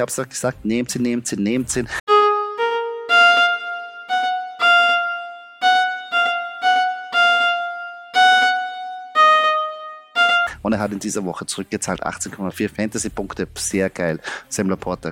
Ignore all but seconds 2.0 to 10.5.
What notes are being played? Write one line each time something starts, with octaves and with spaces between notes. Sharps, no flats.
G#4
A#4
F5
F#5
F5
F#5
F5
F#5
F5
F#5
D#5
F5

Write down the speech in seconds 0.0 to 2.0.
habe gesagt, nehmt sie, nehmt sie, nehmt sie.